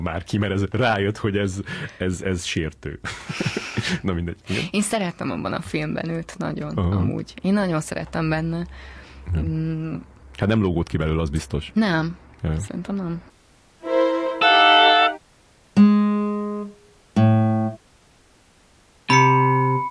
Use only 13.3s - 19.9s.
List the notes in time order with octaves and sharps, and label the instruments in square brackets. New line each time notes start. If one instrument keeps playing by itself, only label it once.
[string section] E4 A#4 C5
[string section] D#4 G4 [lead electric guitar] A4 [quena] F5 [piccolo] F#5
[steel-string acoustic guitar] G#3
A2
[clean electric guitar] C3 [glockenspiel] B5 C#7